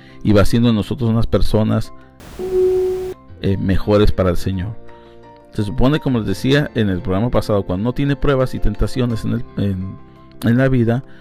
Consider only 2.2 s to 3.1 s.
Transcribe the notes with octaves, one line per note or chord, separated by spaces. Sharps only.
F#4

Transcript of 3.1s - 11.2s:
eh, mejores para el Señor. Se supone, como les decía en el programa pasado, cuando no tiene pruebas y tentaciones en, en la vida